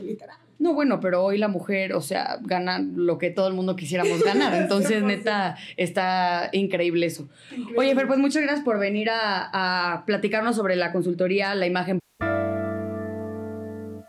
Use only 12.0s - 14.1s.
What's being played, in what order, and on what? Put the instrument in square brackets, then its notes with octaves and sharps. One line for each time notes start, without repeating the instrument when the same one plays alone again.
[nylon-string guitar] G2 E4 [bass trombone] A3 [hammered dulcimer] D5 E5 F5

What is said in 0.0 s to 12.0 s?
literal. No, bueno, pero hoy la mujer, o sea, gana lo que todo el mundo quisiéramos ganar. Entonces, neta, está increíble eso. Oye, Fer, pues muchas gracias por venir a, a, platicarnos sobre la consultoría, la imagen